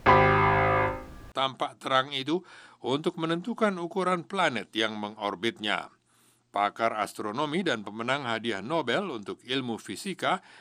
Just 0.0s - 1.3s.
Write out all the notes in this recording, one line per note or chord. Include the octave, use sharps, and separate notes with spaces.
G#1 G4 B5